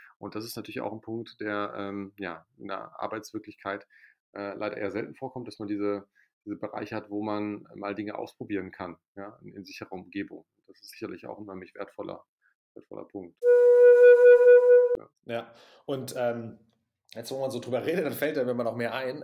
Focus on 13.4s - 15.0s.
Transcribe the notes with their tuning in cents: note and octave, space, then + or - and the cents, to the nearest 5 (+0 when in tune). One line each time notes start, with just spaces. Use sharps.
B4 -25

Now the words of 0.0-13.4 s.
Und das ist natürlich auch ein Punkt, der ähm, ja, in der Arbeitswirklichkeit äh, leider eher selten vorkommt, dass man diese, diese Bereiche hat, wo man mal Dinge ausprobieren kann, ja, in, in sicherer Umgebung. Das ist sicherlich auch ein unheimlich wertvoller, wertvoller Punkt.